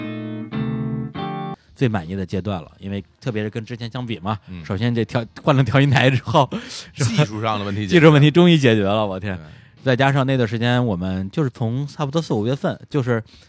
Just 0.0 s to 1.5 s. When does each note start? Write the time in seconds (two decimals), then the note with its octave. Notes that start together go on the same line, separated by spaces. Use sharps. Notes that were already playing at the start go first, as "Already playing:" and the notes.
Already playing: A#2 A3 D#4
0.52 D2 C3 D#3 A3
1.15 F2 D3 A3 D4 G4